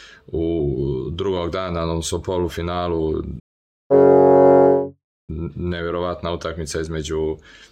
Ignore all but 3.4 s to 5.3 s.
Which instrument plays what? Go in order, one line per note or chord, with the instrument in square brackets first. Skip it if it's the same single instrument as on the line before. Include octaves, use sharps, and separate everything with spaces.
[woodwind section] F#2 C#3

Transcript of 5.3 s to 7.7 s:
nevjerovatna utakmica između